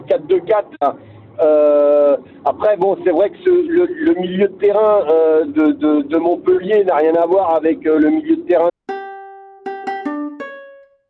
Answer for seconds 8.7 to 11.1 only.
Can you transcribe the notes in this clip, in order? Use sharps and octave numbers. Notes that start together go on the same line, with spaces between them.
G4
G4
G4
D4
C#5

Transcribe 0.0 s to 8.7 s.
4-2-4, là. Euh, après, bon, c'est vrai que ce- le, le milieu de terrain euh, de, de, de Montpellier n'a rien à voir avec euh, le milieu de terrain